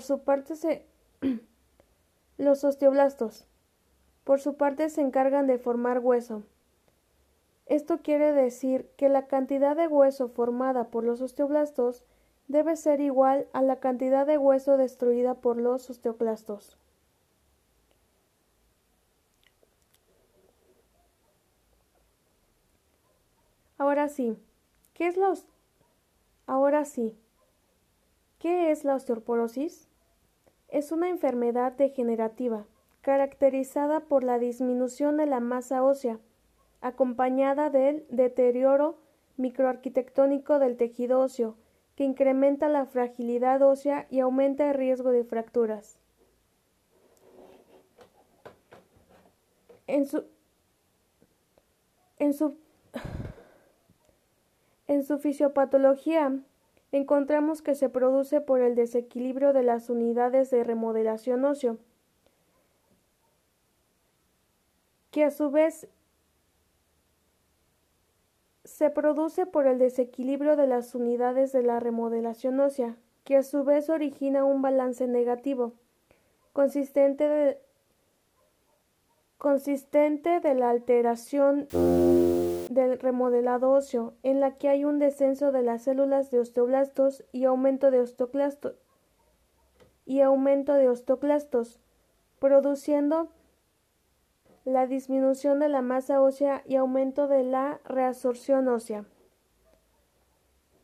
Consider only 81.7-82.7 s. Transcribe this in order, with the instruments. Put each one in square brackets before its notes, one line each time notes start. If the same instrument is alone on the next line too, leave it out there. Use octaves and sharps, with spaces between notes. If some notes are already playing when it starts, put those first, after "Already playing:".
[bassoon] F2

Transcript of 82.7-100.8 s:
del remodelado óseo, en la que hay un descenso de las células de osteoblastos y aumento de osteoclastos, y aumento de osteoclastos, produciendo la disminución de la masa ósea y aumento de la reabsorción ósea.